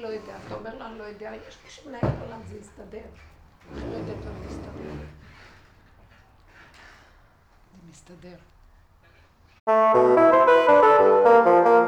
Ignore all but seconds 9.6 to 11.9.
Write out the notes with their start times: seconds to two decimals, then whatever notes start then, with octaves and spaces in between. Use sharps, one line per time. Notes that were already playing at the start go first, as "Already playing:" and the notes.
9.67 A3
9.94 B2
10.17 E4
10.32 C5
10.47 B4
10.68 D4
10.83 A4
10.99 G2
11.25 A#3
11.45 F3
11.65 A#3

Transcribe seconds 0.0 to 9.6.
לא יודע. אתה אומר לו, אני לא יודע, יש מי שמנהל את העולם, זה יסתדר. אחרת זה לא מסתדר. זה מסתדר.